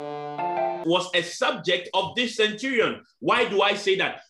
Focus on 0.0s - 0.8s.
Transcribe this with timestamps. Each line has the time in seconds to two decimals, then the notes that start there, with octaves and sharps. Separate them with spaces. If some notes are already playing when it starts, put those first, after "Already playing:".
Already playing: D3
0.38 F3 F5 A5
0.57 E5 G5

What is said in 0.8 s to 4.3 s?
was a subject of this centurion. Why do I say that?